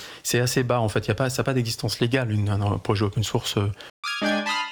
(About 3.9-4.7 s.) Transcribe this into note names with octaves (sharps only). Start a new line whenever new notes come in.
D6 D#6 F6 G#6
G#3 D4 D5 G5 G#5 G#6
A5 B5 C6 D#6 F6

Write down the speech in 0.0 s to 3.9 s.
c'est assez bas en fait. Il y a pas, ça n'a pas d'existence légale, un projet open source